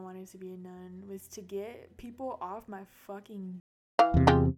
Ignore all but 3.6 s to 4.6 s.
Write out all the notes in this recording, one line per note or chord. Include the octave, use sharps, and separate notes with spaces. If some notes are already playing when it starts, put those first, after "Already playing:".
E3 F5
E2 C3
G#3 F4 G4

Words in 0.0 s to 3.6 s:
wanted to be a nun was to get people off my fucking